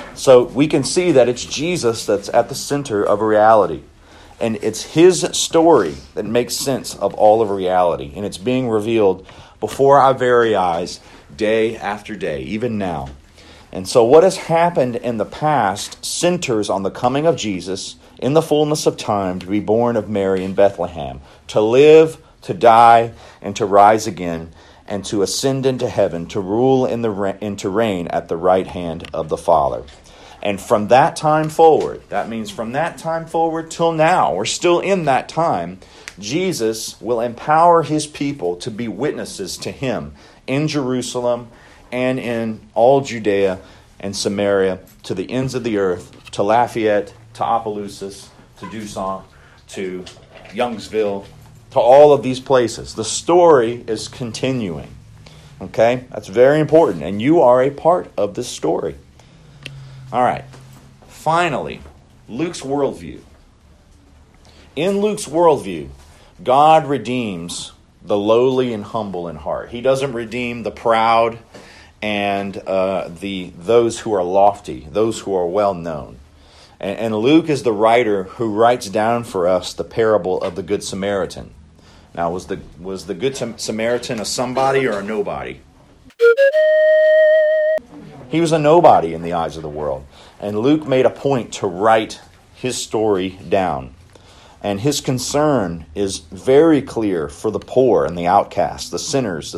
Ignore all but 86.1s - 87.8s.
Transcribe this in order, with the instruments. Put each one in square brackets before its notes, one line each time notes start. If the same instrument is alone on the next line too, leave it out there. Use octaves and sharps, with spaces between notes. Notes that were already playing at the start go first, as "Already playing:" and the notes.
[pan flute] A#4
C#5
D#5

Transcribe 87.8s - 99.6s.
He was a nobody in the eyes of the world. And Luke made a point to write his story down. And his concern is very clear for the poor and the outcast, the sinners, the